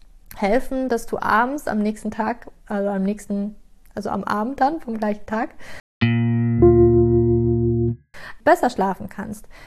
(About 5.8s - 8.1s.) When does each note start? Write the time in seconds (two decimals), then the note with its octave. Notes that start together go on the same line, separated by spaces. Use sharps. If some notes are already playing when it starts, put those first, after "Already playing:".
6.02 A#2
6.58 D2 F4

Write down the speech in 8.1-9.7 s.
besser schlafen kannst.